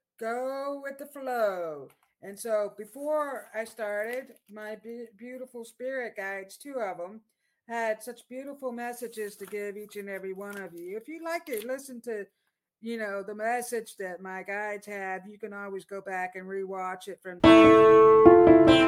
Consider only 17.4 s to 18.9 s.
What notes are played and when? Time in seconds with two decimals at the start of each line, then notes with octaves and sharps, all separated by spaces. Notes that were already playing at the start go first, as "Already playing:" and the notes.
17.44 A3 E4
17.64 E4
18.26 F4
18.47 E4
18.67 C4 E4